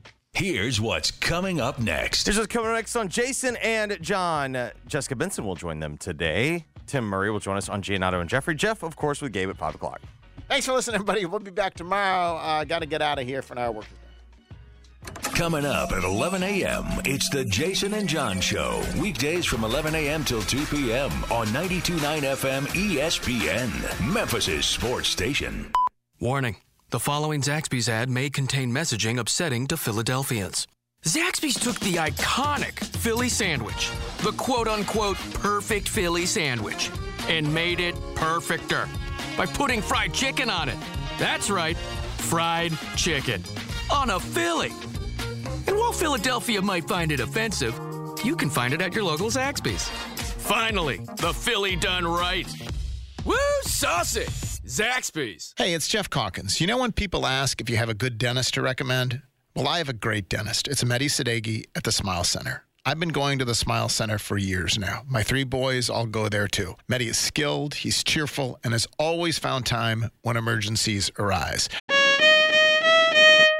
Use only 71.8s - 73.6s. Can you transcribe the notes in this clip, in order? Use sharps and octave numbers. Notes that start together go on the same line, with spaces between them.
C#5
D#5
D#5
E5
D#5